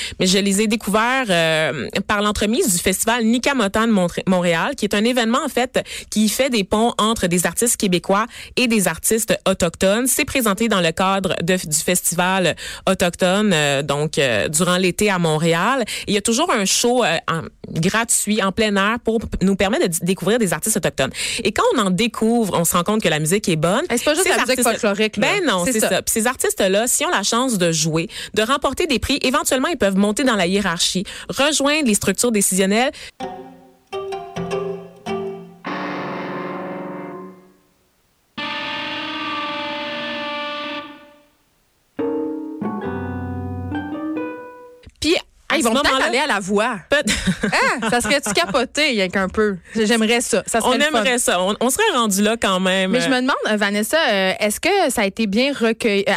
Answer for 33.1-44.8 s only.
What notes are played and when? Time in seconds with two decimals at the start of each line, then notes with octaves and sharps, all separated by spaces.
33.20 F#3 C4
33.93 G4 D#5
34.12 F4 G5
34.36 F2 C3 E3 F3
34.51 E4 G4 G#4 C5 C#5
35.06 F3 A3 E4 G4
35.66 F#3 D4 F4 F#4 G#4
38.38 D4 D#4
41.99 C#4 D#4 A4 A#4
42.62 G#3 A3 F#4
42.81 F#2 C3 B3 G4 G#5
43.72 D4 G5
43.92 D#4 D5
44.17 B4